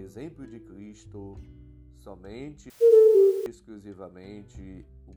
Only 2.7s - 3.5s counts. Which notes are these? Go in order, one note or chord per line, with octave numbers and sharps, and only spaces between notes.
A#4
A4
G4